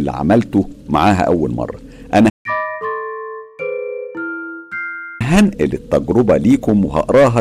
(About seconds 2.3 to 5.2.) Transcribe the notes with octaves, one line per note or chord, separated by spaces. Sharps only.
D#5 B5 D6 A6 A#6 D7
A4 C6 C#6 A6
G#4 B4 C5 D7
E4 F6
F6 G6 C7